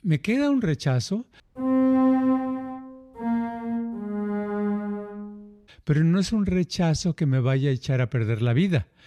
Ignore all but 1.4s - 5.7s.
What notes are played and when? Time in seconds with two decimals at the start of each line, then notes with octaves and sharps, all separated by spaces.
1.57 C4
3.16 A#3
3.96 G#3